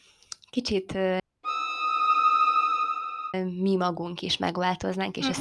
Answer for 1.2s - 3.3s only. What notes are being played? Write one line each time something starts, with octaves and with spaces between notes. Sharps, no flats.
D#6 E6